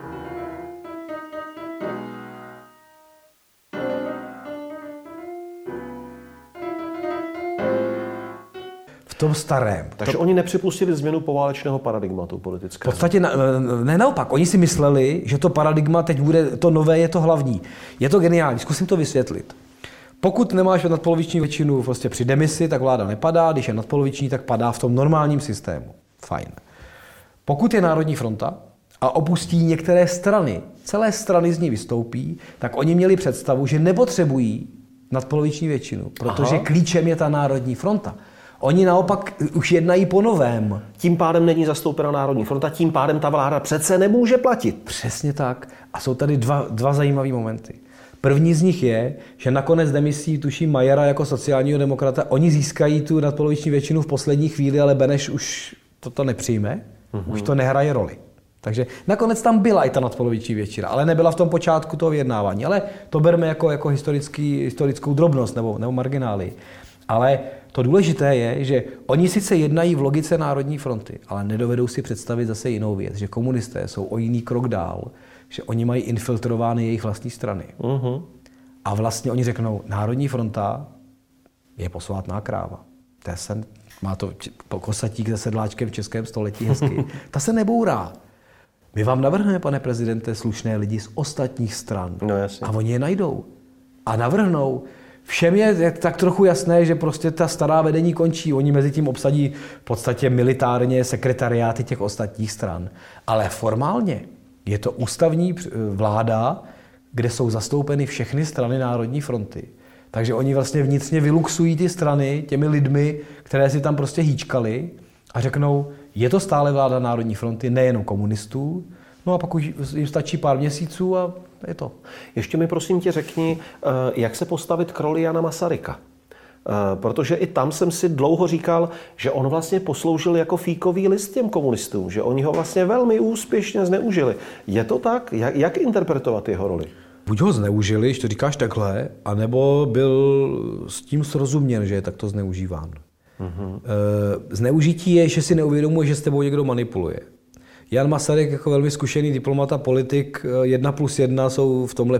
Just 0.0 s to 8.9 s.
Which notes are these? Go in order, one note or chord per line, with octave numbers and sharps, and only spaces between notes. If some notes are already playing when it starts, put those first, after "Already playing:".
Already playing: F1 D#2 C#3 E3
F#4
F4
E4
F4
E4
D#4
D#4
E4
B1 B2 G#3 D#4
B1 B2 G#3 C4 D4
D4
D#4
D4
D#4
D4
E4
F4
D2 C#3 F#3 B3
F4
E4
E4
F4
D#4
E4
F4
B1 A2 F3 G#3 C4 G4
F#4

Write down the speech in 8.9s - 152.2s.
v tom starém. Takže to... oni nepřipustili změnu poválečného paradigmatu V politického. podstatě na, ne naopak, oni si mysleli, že to paradigma teď bude, to nové je to hlavní. Je to geniální, zkusím to vysvětlit. Pokud nemáš nadpoloviční většinu prostě při demisi, tak vláda nepadá, když je nadpoloviční, tak padá v tom normálním systému. Fajn. Pokud je Národní fronta a opustí některé strany, celé strany z ní vystoupí, tak oni měli představu, že nepotřebují nadpoloviční většinu, protože Aha. klíčem je ta Národní fronta. Oni naopak už jednají po novém. Tím pádem není zastoupena Národní fronta, tím pádem ta vláda přece nemůže platit. Přesně tak. A jsou tady dva, dva zajímavé momenty. První z nich je, že nakonec demisí, tuším Majera jako sociálního demokrata, oni získají tu nadpoloviční většinu v poslední chvíli, ale Beneš už toto nepřijme, mm-hmm. už to nehraje roli. Takže nakonec tam byla i ta nadpoloviční většina, ale nebyla v tom počátku toho vyjednávání. Ale to berme jako, jako historický, historickou drobnost nebo, nebo marginály. Ale to důležité je, že oni sice jednají v logice Národní fronty, ale nedovedou si představit zase jinou věc, že komunisté jsou o jiný krok dál, že oni mají infiltrovány jejich vlastní strany. Uh-huh. A vlastně oni řeknou, Národní fronta je posvátná kráva. To se, má to kosatík se sedláčkem v českém století hezky. Ta se nebourá. My vám navrhneme, pane prezidente, slušné lidi z ostatních stran. No, jasně. A oni je najdou. A navrhnou. Všem je tak trochu jasné, že prostě ta stará vedení končí. Oni mezi tím obsadí v podstatě militárně sekretariáty těch ostatních stran. Ale formálně je to ústavní vláda, kde jsou zastoupeny všechny strany Národní fronty. Takže oni vlastně vnitřně vyluxují ty strany těmi lidmi, které si tam prostě hýčkali a řeknou, je to stále vláda Národní fronty, nejenom komunistů, no a pak už jim stačí pár měsíců a je to. Ještě mi prosím tě řekni, eh, jak se postavit k roli Jana Masaryka? Eh, protože i tam jsem si dlouho říkal, že on vlastně posloužil jako fíkový list těm komunistům, že oni ho vlastně velmi úspěšně zneužili. Je to tak? Jak, jak interpretovat jeho roli? buď ho zneužili, když to říkáš takhle, anebo byl s tím srozuměn, že je takto zneužíván. Mm-hmm. Zneužití je, že si neuvědomuje, že s tebou někdo manipuluje. Jan Masaryk jako velmi zkušený diplomat a politik, eh, jedna plus jedna jsou v tomhle